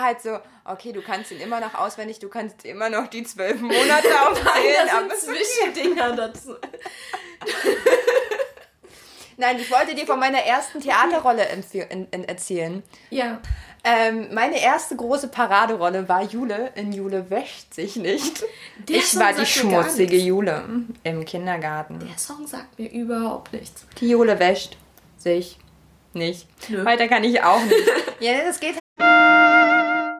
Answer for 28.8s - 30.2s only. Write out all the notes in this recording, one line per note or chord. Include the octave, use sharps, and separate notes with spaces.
D#4 F5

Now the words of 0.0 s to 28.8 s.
halt so, okay, du kannst ihn immer noch auswendig, du kannst immer noch die zwölf Monate aufzählen. Nein, das sind Zwischendinger dazu. Nein, ich wollte dir von meiner ersten Theaterrolle erzählen. Ja. Ähm, meine erste große Paraderolle war Jule in Jule wäscht sich nicht. Der ich Song war die schmutzige Jule im Kindergarten. Der Song sagt mir überhaupt nichts. Die Jule wäscht sich nicht. Nö. Weiter kann ich auch nicht. ja, es geht